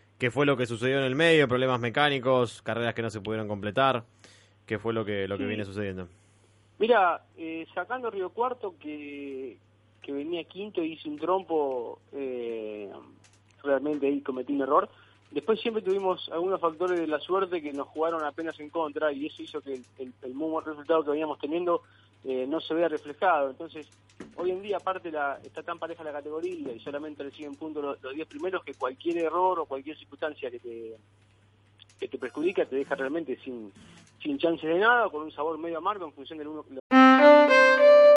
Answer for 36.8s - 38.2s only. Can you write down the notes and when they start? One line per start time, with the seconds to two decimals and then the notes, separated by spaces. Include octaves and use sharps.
36.92 C4
37.21 D4
37.50 C5
37.80 D5